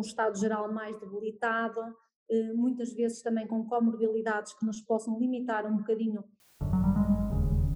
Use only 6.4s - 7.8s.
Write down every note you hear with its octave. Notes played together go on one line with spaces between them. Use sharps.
G#1 F#2 D3
F#3
G3
G#3
E1 D#2 C#3